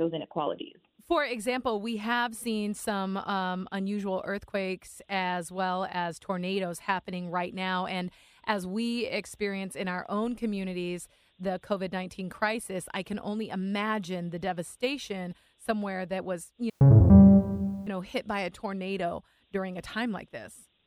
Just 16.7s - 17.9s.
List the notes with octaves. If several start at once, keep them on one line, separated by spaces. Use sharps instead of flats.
C#3
A2
F2
G3